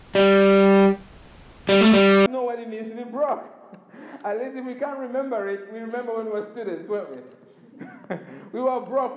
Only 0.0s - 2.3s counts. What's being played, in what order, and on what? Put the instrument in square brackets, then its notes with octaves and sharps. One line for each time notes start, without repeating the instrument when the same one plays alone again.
[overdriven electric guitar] G3
G3
A3
G3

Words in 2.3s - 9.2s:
know what it means to be broke. At least if we can't remember it, we remember when we were students, weren't we? we were broke